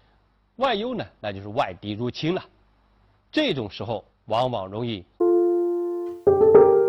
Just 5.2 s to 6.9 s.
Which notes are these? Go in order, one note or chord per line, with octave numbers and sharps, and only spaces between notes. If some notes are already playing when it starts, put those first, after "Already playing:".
Already playing: F4 A4
G4
A4
G4 A#4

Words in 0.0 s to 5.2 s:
外忧呢，那就是外敌入侵了。这种时候，往往容易